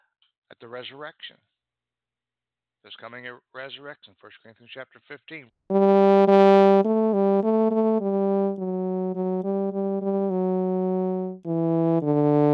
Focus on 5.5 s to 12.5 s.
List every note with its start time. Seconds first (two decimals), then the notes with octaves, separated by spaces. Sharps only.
5.71 G3
6.28 G3
6.85 A3
7.13 G3
7.43 A3
7.71 A3
8.01 G3
8.58 F#3
9.15 F#3
9.44 G3
9.73 G3
10.02 G3
10.31 F#3
11.46 E3
12.02 D3